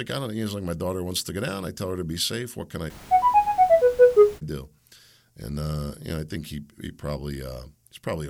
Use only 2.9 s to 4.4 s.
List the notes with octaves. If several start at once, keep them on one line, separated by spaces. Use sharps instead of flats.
F#5
B5
G#5
G#5
F#5
E5
B4
B4
G#4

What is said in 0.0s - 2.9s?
like, I don't. know. He's like, my daughter wants to go down. I tell her to be safe. What can I